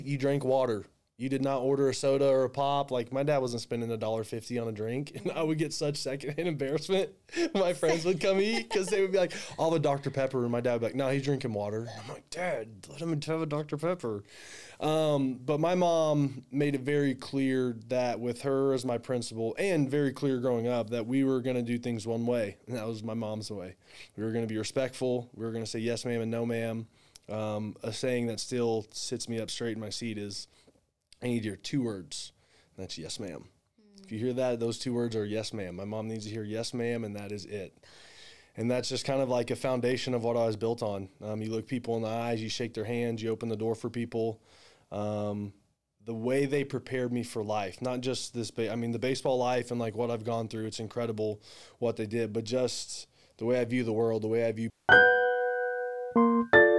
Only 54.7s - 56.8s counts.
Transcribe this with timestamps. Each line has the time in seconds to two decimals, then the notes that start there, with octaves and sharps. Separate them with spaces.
54.89 B4 F#5 F#6 G6
56.16 A#3 C6
56.53 F4 A4 D5 A6